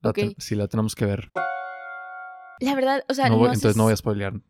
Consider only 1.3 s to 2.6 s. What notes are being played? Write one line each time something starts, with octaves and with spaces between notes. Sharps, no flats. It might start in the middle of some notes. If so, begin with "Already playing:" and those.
F5 F#5 C#6 D#6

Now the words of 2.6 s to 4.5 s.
La verdad, o sea, no, entonces no voy a spoilear.